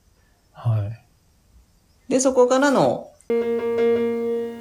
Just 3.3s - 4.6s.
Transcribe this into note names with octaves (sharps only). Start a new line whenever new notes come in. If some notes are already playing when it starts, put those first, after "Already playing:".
Already playing: A#3
A#3
A#3
A#3
A#3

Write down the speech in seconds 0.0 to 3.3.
はい。で、そこからの、